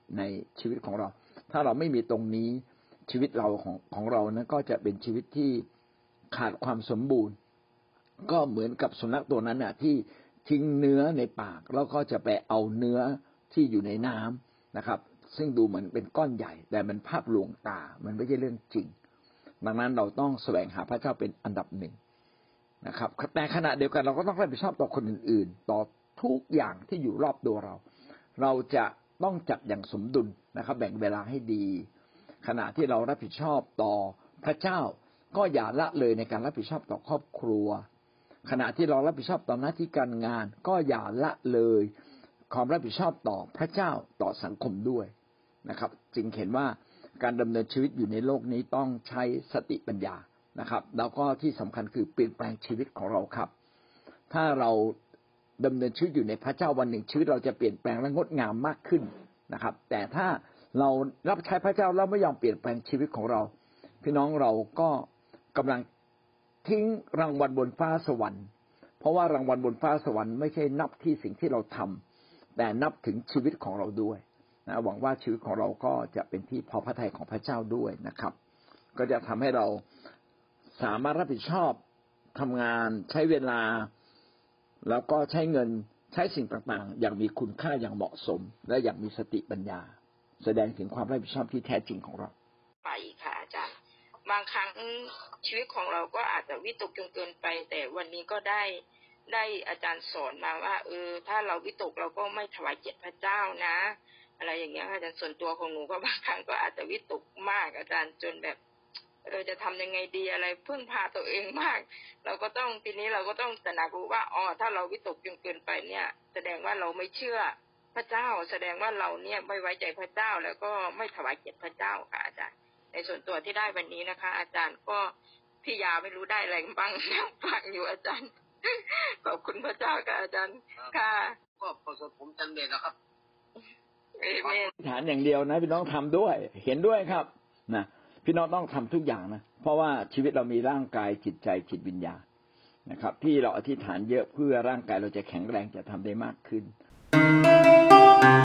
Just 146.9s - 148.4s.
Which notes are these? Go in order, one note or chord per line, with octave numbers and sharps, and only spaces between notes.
D#3
E4
E4
G4
C3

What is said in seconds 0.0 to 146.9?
ในชีวิตของเราถ้าเราไม่มีตรงนี้ชีวิตเราของของเรานั้นก็จะเป็นชีวิตที่ขาดความสมบูรณ์ก็เหมือนกับสุนัขตัวนั้นน่ะ ที่ทิ้งเนื้อในปาก แล้วก็จะไปเอาเนื้อที่อยู่ในน้ำนะครับซึ่งดูเหมือนเป็นก้อนใหญ่ แต่มันภาพลวงตา มันไม่ใช่เรื่องจริงดังนั้นเราต้องแสวงหาพระเจ้าเป็นอันดับหนึ่งนะครับแต่ขณะเดียวกันเราก็ต้องรับผิดชอบต่อคนอื่น ๆ ต่อทุกอย่างที่อยู่รอบตัวเราเราจะต้องจัดอย่างสมดุลนะครับ แบ่งเวลาให้ดีขณะที่เรารับผิดชอบต่อพระเจ้าก็อย่าละเลยในการรับผิดชอบต่อครอบครัวขณะที่เรารับผิดชอบต่อหน้าที่การงาน ก็อย่าละเลยความรับผิดชอบต่อพระเจ้าต่อสังคมด้วยนะครับ จึงเห็นว่าการดำเนินชีวิตอยู่ในโลกนี้ต้องใช้สติปัญญานะครับ แล้วก็ที่สำคัญคือเปลี่ยนแปลงชีวิตของเราครับถ้าเราดำเนินชีวิตอยู่ในพระเจ้าวันหนึ่งชีวิตเราจะเปลี่ยนแปลงและงดงามมากขึ้นนะครับ แต่ถ้าเรารับใช้พระเจ้าแล้วไม่ยอมเปลี่ยนแปลงชีวิตของเราพี่น้องเราก็กำลังทิ้งรางวัลบนฟ้าสวรรค์เพราะว่ารางวัลบนฟ้าสวรรค์ไม่ใช่นับที่สิ่งที่เราทำแต่นับถึงชีวิตของเราด้วยนะหวังว่าชีวิตของเราก็จะเป็นที่พอพระทัยของพระเจ้าด้วยนะครับก็จะทำให้เราสามารถรับผิดชอบทำงานใช้เวลาแล้วก็ใช้เงินใช้สิ่งต่างๆ อย่างมีคุณค่าอย่างเหมาะสม และอย่างมีสติปัญญาแสดงถึงความรับผิดชอบที่แท้จริงของเราไปค่ะบางครั้งชีวิตของเราก็อาจจะวิตกจนเกินไป แต่วันนี้ก็ได้ได้อาจารย์สอนมาว่า เออ ถ้าเราวิตกเราก็ไม่ถวายเกียรติพระเจ้านะอะไรอย่างเงี้ยอาจารย์ส่วนตัวของหนูก็บางครั้งก็อาจจะวิตกมากอาจารย์จนแบบเออจะทำยังไงดีอะไรพึ่งพาตัวเองมากเราก็ต้องทีนี้เราก็ต้องตระหนักรู้ว่าอ๋อถ้าเราวิตกจนเกินไปเนี่ย แสดงว่าเราไม่เชื่อพระเจ้า แสดงว่าเราเนี่ยไม่ไว้ใจพระเจ้าแล้วก็ไม่ถวายเกียรติพระเจ้าค่ะอาจารย์ในส่วนตัวที่ได้วันนี้นะคะ อาจารย์ก็พี่ยาไม่รู้ได้อะไรบ้างนั่งฟังอยู่อาจารย์ขอบคุณพระเจ้าค่ะอาจารย์ค่ะก็ประสบผมจันเดชนะครับเอเมนฐานอย่างเดียวนะ พี่น้องทำด้วย เห็นด้วยครับนะพี่น้องต้องทำทุกอย่างนะเพราะว่าชีวิตเรามีร่างกายจิตใจจิตวิญญาณนะครับ ที่เราอธิษฐานเยอะเพื่อร่างกายเราจะแข็งแรงจะทำได้มากขึ้น